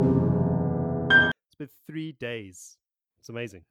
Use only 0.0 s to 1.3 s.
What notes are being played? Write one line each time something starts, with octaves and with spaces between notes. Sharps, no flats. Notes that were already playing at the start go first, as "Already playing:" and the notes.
Already playing: F#1 E2 C3
G6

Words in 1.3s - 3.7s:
It's been three days. It's amazing.